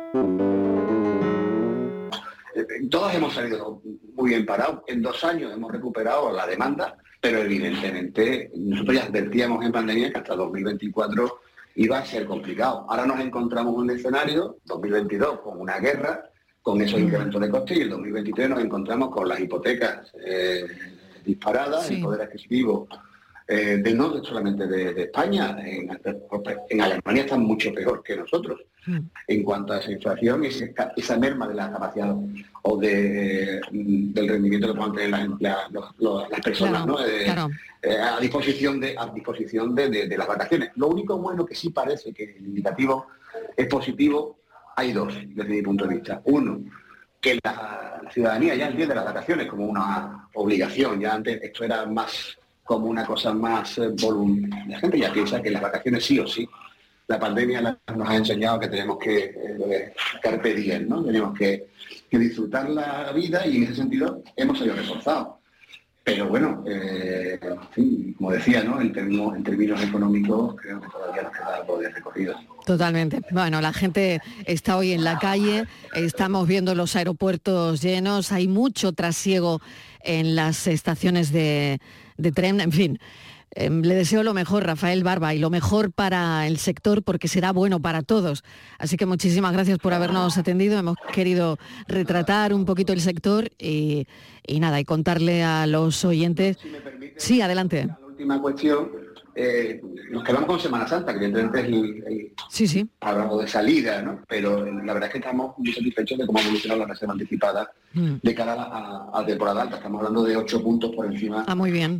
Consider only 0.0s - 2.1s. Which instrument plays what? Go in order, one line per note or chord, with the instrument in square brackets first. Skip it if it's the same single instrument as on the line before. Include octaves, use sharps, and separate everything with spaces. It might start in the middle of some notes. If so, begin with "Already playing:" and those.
Already playing: [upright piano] E4
[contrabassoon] C3 [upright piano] E4
[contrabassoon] G2
F#2
[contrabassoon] G2 [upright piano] B3
[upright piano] A#3
A3
G#3
[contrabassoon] A2 [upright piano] G#3
[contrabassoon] G#2 [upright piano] G#3
[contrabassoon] G2
[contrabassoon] G#2 [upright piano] F#3
[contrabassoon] G#2
A2
A#2
B2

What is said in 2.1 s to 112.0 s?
Eh, todos hemos salido muy bien parados. En dos años hemos recuperado la demanda, pero evidentemente nosotros ya advertíamos en pandemia que hasta 2024 iba a ser complicado. Ahora nos encontramos en un escenario, 2022, con una guerra, con esos incrementos de costes y el 2023 nos encontramos con las hipotecas eh, disparadas, el poder adquisitivo eh, de no solamente de, España, en, Alemania están mucho peor que nosotros. Mm. en cuanto a esa inflación y esa, merma de la capacidad o de, mm, del rendimiento que puedan tener las, las personas eh, a disposición de a disposición de, de las vacaciones. Lo único bueno que sí parece que el indicativo es positivo hay dos desde mi punto de vista. Uno, que la, ciudadanía ya entiende las vacaciones como una obligación. Ya antes esto era más como una cosa más eh, voluntaria. La gente ya piensa que las vacaciones sí o sí. La pandemia nos ha enseñado que tenemos que eh, carpe ¿no? Tenemos que, disfrutar la vida y en ese sentido hemos sido reforzados. Pero bueno, eh, como decía, ¿no? En, términos, económicos creo que todavía nos queda algo de recorrido. Totalmente. Bueno, la gente está hoy en la calle, estamos viendo los aeropuertos llenos, hay mucho trasiego en las estaciones de, de tren, en fin. Em, le deseo lo mejor, Rafael Barba, y lo mejor para el sector porque será bueno para todos. Así que muchísimas gracias por habernos atendido. Hemos querido retratar un poquito el sector y, nada, y contarle a los oyentes. sí, adelante. La última cuestión eh, nos quedamos con Semana Santa, que evidentemente es el, sí, sí. hablamos de salida, ¿no? Pero la verdad es que estamos muy satisfechos de cómo ha evolucionado la reserva anticipada mm. de cara a la temporada alta. Estamos hablando de ocho puntos por encima ah, muy bien.